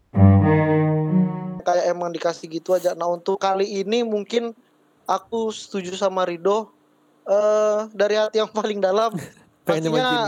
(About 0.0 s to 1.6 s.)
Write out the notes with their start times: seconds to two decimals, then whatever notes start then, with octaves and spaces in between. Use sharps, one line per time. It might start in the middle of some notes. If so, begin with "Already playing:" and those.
0.14 G2
0.45 D#3
1.06 F#3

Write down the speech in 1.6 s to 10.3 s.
kayak emang dikasih gitu aja. Nah untuk kali ini mungkin aku setuju sama Rido eh dari hati yang paling dalam. Pastinya